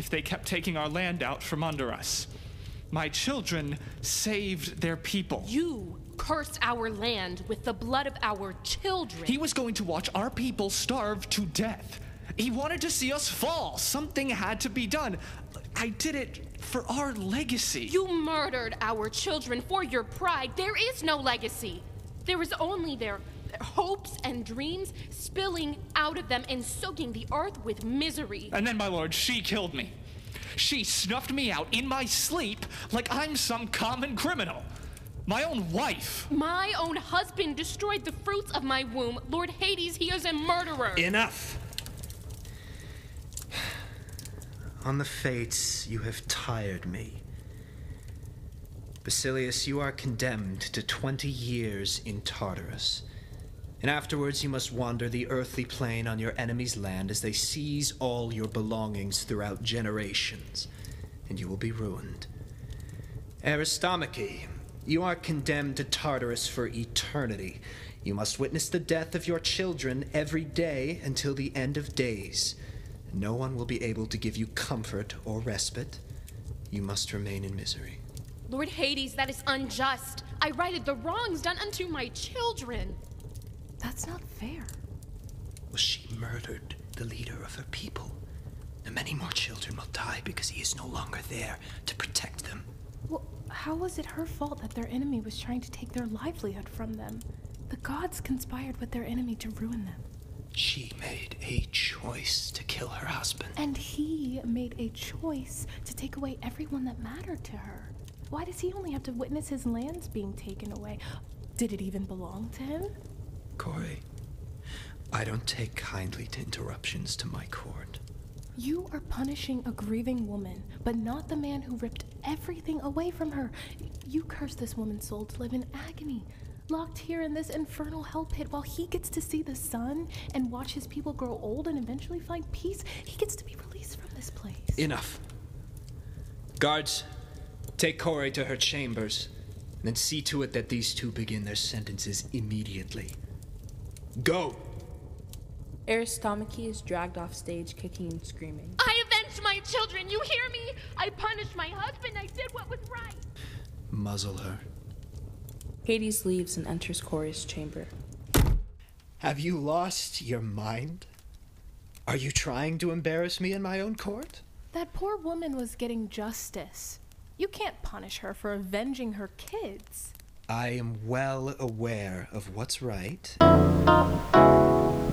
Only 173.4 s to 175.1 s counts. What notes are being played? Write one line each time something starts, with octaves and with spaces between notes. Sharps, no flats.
F2 D3 F#3 B3 E4
D#4 F4
E2 C#3 E3 G#3 C#4 E4 F#4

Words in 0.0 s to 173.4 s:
if they kept taking our land out from under us. My children saved their people. You cursed our land with the blood of our children. He was going to watch our people starve to death. He wanted to see us fall. Something had to be done. I did it for our legacy. You murdered our children for your pride. There is no legacy. There is only their, hopes and dreams spilling out of them and soaking the earth with misery. And then, my lord, she killed me. She snuffed me out in my sleep like I'm some common criminal. My own wife. My own husband destroyed the fruits of my womb. Lord Hades, he is a murderer. Enough! On the fates, you have tired me. Basilius, you are condemned to 20 years in Tartarus. And afterwards, you must wander the earthly plane on your enemy's land as they seize all your belongings throughout generations, and you will be ruined. Aristomache, you are condemned to Tartarus for eternity. You must witness the death of your children every day until the end of days. No one will be able to give you comfort or respite. You must remain in misery. Lord Hades, that is unjust. I righted the wrongs done unto my children. That's not fair. Well, she murdered the leader of her people. And many more children will die because he is no longer there to protect them. Well, how was it her fault that their enemy was trying to take their livelihood from them? The gods conspired with their enemy to ruin them. She made a choice to kill her husband. And he made a choice to take away everyone that mattered to her. Why does he only have to witness his lands being taken away? Did it even belong to him? Kore, I don't take kindly to interruptions to my court. You are punishing a grieving woman, but not the man who ripped everything away from her. You curse this woman's soul to live in agony, locked here in this infernal hell pit while he gets to see the sun and watch his people grow old and eventually find peace. He gets to be released from this place. Enough. Guards, take Kore to her chambers, and then see to it that these two begin their sentences immediately. Go! Aristomache is dragged off stage, kicking and screaming. I avenged my children. You hear me? I punished my husband. I did what was right. Muzzle her. Hades leaves and enters Kore's chamber. Have you lost your mind? Are you trying to embarrass me in my own court? That poor woman was getting justice. You can't punish her for avenging her kids. I am well aware of what's right